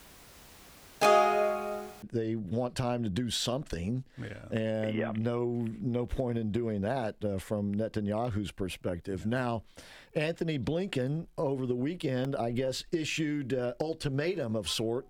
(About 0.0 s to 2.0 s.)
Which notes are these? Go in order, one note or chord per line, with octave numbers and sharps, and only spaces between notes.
G#3 F#4 G#4 D#5 F5